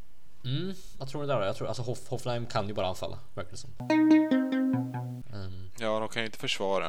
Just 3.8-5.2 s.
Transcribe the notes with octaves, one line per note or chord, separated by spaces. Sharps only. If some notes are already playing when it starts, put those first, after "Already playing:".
Already playing: B2
D#4
D#4
C4
C4
B2
B2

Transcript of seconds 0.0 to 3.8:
Mm, vad tror ni där då? Jag tror, alltså Hoff, Hoffenheim kan ju bara anfalla, verkar det som.